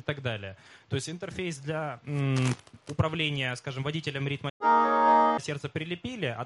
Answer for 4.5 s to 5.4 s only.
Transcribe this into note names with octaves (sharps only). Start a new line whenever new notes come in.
A#3 D#4 G#4 A#4
D#5
C#5
D#5